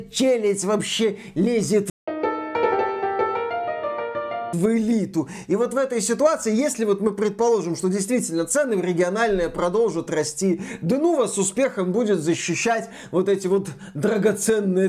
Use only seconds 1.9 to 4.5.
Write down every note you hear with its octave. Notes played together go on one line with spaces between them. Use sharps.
D#4
A4
A#4
A4
G4
A4
G4
A4
A#4
F5
D#5
D5
A#4
D5
F5